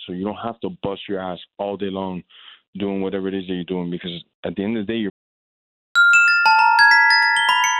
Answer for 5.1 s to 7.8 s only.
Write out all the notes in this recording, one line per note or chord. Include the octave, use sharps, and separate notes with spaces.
F6
E7
A6
A5
A#5
G#6
B6
A6
A6
G7
B5
C#7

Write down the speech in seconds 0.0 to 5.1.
So you don't have to bust your ass all day long doing whatever it is that you're doing, because at the end of the day, your